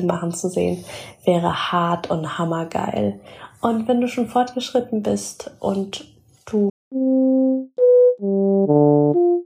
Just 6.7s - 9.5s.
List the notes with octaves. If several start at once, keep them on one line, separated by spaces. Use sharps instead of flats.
C4
B4
G3
D3
F4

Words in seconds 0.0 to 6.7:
machen zu sehen, wäre hart und hammergeil. Und wenn du schon fortgeschritten bist und du